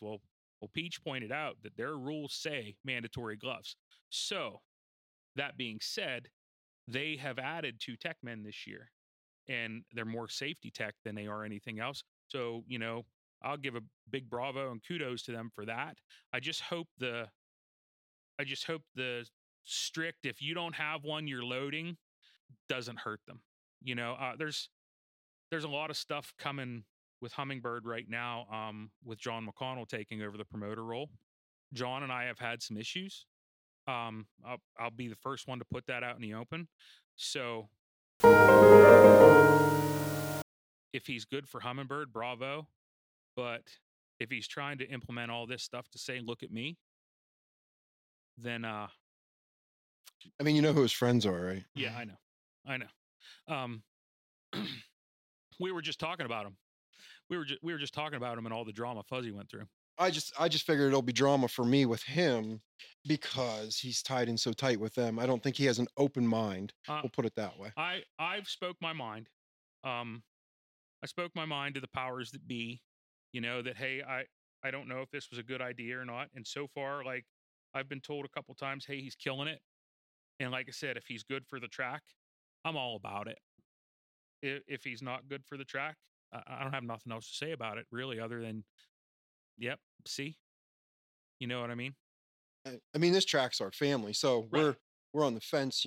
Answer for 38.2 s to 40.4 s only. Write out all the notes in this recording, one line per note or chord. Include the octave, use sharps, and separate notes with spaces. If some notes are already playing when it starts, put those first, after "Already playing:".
G#2 A#4
G3
C5
G#2
G#4
G#2 A#4
D5
A#3 C5
G#2 C5
D3 A#4